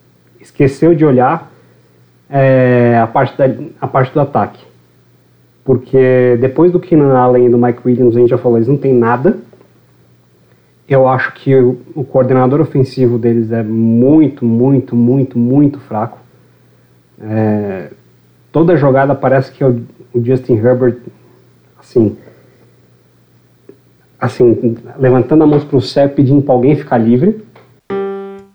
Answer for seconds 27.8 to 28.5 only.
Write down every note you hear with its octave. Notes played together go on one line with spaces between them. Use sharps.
G3